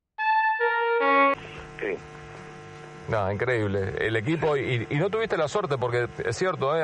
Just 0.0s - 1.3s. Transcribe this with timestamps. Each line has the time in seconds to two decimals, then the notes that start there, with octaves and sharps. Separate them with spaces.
0.19 A5
0.60 A#4
1.00 C#4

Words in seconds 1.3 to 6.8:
Sí. Nada, increíble. El equipo, y, y no tuviste la suerte, porque es cierto, ¿eh?